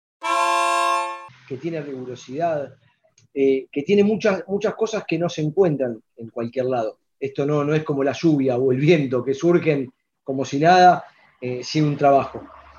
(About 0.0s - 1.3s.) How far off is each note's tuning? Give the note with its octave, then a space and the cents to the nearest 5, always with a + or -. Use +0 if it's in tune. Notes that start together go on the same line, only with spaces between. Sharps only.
F4 -30 C#5 -40 A5 +0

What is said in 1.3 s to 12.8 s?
que tiene rigurosidad, que tiene muchas, muchas cosas que no se encuentran en cualquier lado. Esto no, no es como la lluvia o el viento que surgen como si nada, eh, sin un trabajo.